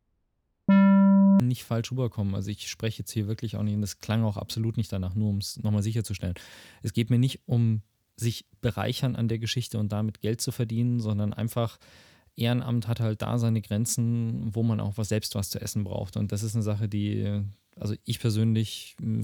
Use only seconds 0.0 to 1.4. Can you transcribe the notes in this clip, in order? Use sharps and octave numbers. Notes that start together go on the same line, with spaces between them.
G3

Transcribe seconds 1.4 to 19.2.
nicht falsch rüberkommen. Also ich spreche jetzt hier wirklich auch nicht, und das klang auch absolut nicht danach, nur um es nochmal sicherzustellen. Es geht mir nicht um sich bereichern an der Geschichte und damit Geld zu verdienen, sondern einfach Ehrenamt hat halt da seine Grenzen, wo man auch was selbst was zu essen braucht. Und das ist eine Sache, die, also ich persönlich hm,